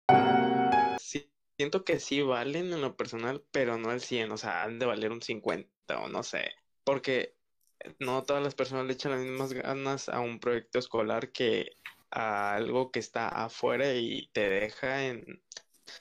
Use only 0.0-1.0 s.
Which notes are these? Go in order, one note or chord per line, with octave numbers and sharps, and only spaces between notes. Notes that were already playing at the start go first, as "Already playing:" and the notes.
C3 F#3 A#3 F#5
G#5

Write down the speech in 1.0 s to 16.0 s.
sí, siento que sí valen en lo personal, pero no al 100, o sea, han de valer un 50 o no sé, porque no todas las personas le echan las mismas ganas a un proyecto escolar que a algo que está afuera y te deja en...